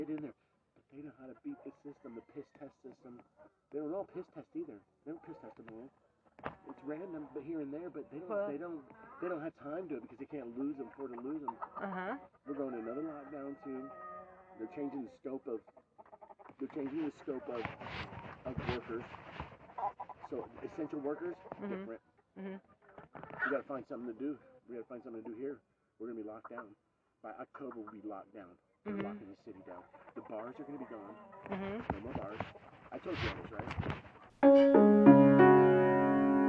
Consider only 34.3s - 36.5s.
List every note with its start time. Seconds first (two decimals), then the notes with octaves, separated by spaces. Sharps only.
34.43 C#4
34.74 G#3
35.06 C#3
35.39 F#4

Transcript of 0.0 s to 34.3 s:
They get in there, but they know how to beat the system, the piss test system. They don't all piss test either. They don't piss test them all. It's random, but here and there. But they don't. Well- they don't. They don't have time to it because they can't lose them before to lose them. Uh huh. We're going to another lockdown soon. They're changing the scope of they're changing the scope of of workers. So essential workers, Mhm. different. Mhm. We gotta find something to do. We gotta find something to do here. We're gonna be locked down. By October we'll be locked down. We're Mhm. locking the city down. The bars are gonna be gone. Mhm. No more bars. I told you this, right?